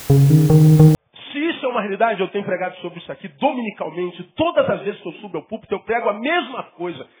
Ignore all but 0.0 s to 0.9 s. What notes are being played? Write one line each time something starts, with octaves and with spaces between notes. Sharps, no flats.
C#3
D#3
D#3
D#3